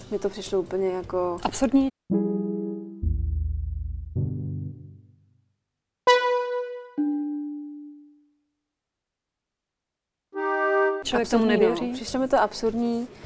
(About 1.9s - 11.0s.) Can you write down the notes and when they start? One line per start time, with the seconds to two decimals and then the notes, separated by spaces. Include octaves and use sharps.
2.10 F3 G3 E4 G#4
3.02 A1 D#2
4.16 G2 B2 D3
6.07 B4
6.98 D4
10.35 D#4 G4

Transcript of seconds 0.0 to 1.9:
Mně to přišlo úplně jako... Absurdní?